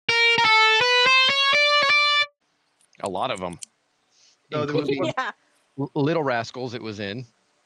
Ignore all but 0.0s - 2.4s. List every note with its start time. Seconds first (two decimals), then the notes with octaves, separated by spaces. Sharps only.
0.09 A#4
0.38 A#4
0.45 A4
0.81 B4
1.06 C5
1.29 C#5
1.53 D5
1.82 C#5
1.90 D5